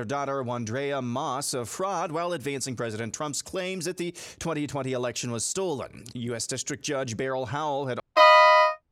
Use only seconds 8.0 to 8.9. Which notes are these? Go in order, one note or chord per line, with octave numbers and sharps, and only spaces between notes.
D#5 F5 B5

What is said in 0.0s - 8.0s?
her daughter, Wandrea Moss, of fraud while advancing President Trump's claims that the 2020 election was stolen. U.S. District Judge Beryl Howell had